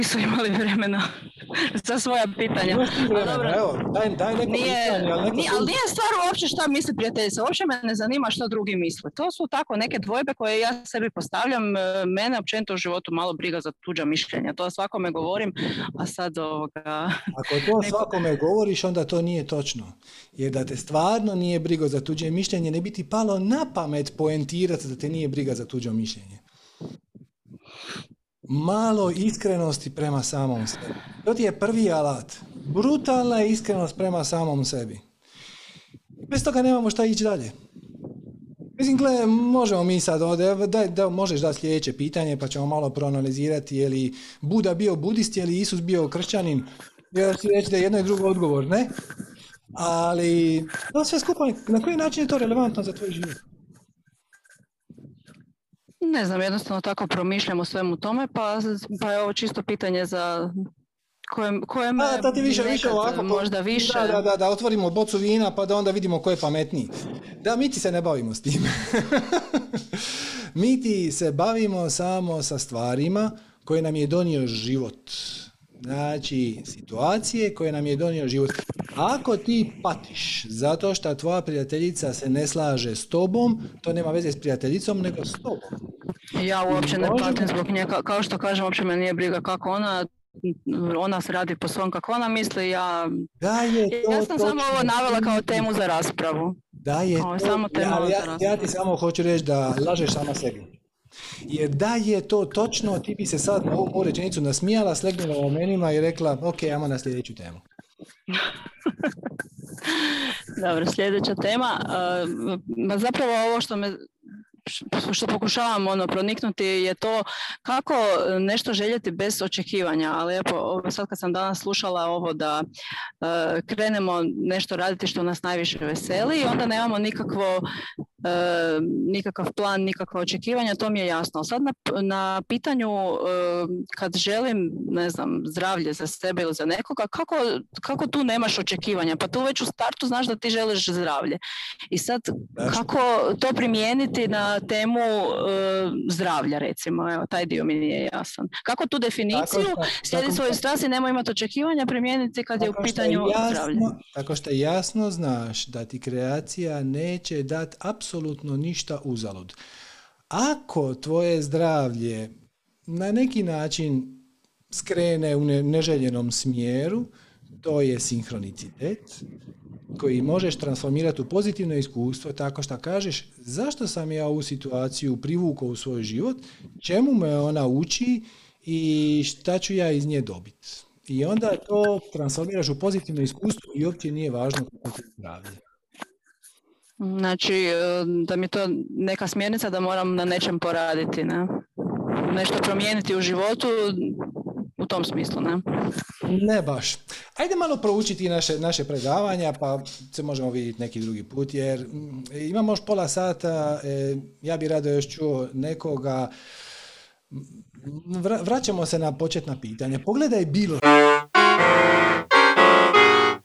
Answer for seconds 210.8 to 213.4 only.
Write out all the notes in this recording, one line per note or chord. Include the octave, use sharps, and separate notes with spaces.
D3
G#3 F4 F#4
E2 A2 E3 F3
C#4 D4 G4 A#4 C5 C#5
F3 F#3 G#3 A3 C#4
G2 A#2 F#4 G#4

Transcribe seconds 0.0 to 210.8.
su imali vremena za svoja pitanja. dobro, evo, daj, daj neko nije, pitanje, ali, neko nije, ali nije stvar uopće šta misli prijateljica, uopće me ne zanima što drugi misle. To su tako neke dvojbe koje ja sebi postavljam, e, mene općenito u životu malo briga za tuđa mišljenja, to svakome govorim, a sad ovoga... Ako to neko... svakome govoriš, onda to nije točno. Jer da te stvarno nije briga za tuđe mišljenje, ne bi ti palo na pamet poentirati da te nije briga za tuđo mišljenje malo iskrenosti prema samom sebi. To ti je prvi alat. Brutalna iskrenost prema samom sebi. Bez toga nemamo šta ići dalje. Mislim, gle, možemo mi sad ovdje, da, da, možeš dati sljedeće pitanje pa ćemo malo proanalizirati je li Buda bio budist, je li Isus bio kršćanin, ja ću reći da je jedno i drugo odgovor, ne? Ali, to sve skupa, na koji način je to relevantno za tvoj život? Ne znam, jednostavno tako promišljam o svemu tome, pa, pa je ovo čisto pitanje za koje, koje me da, ti više, više ovako, možda više. Da, da, da, otvorimo bocu vina pa da onda vidimo ko je pametniji. Da, mi ti se ne bavimo s tim. mi ti se bavimo samo sa stvarima koje nam je donio život. Znači, situacije koje nam je donio život. Ako ti patiš zato što tvoja prijateljica se ne slaže s tobom, to nema veze s prijateljicom, nego s tobom. Ja uopće ne patim zbog nje, kao što kažem, uopće me nije briga kako ona ona se radi po svom kako ona misli, ja, da je to, ja sam samo ovo navela kao temu za raspravu. Da je to, samo ja, ja, ja ti samo hoću reći da lažeš sama sebi. Jer da je to točno, ti bi se sad na ovu rečenicu nasmijala, slegnula u menima i rekla, ok, ajmo na sljedeću temu. Dobro, sljedeća tema. Uh, zapravo ovo što me što pokušavam ono proniknuti je to kako nešto željeti bez očekivanja, ali evo sad kad sam danas slušala ovo da uh, krenemo nešto raditi što nas najviše veseli onda nemamo nikakvo E, nikakav plan, nikakva očekivanja, to mi je jasno. Sad na, na pitanju e, kad želim, ne znam, zdravlje za sebe ili za nekoga, kako, kako tu nemaš očekivanja? Pa tu već u startu znaš da ti želiš zdravlje. I sad kako to primijeniti na temu e, zdravlja, recimo, evo, taj dio mi nije jasan. Kako tu definiciju, slijedi svoju strast i nemoj imati očekivanja, primijeniti kad je u pitanju zdravlje? Tako što jasno znaš da ti kreacija neće dati apsolutno apsolutno ništa uzalud. Ako tvoje zdravlje na neki način skrene u neželjenom smjeru, to je sinhronicitet koji možeš transformirati u pozitivno iskustvo tako što kažeš zašto sam ja ovu situaciju privukao u svoj život, čemu me ona uči i šta ću ja iz nje dobiti. I onda to transformiraš u pozitivno iskustvo i uopće nije važno kako je zdravlje. Znači, e, da mi to neka smjernica da moram na nečem poraditi, ne? Nešto promijeniti u životu u tom smislu, ne? Ne baš. Ajde malo proučiti naše, naše predavanja, pa se možemo vidjeti neki drugi put, jer mm, imamo još pola sata, e, ja bih rado još čuo nekoga, vraćamo se na početna pitanja. Pogledaj bilo